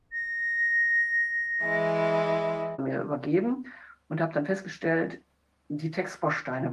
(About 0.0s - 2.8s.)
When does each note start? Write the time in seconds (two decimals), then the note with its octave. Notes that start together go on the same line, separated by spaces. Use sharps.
0.13 A#6
1.62 E3 G#3 E4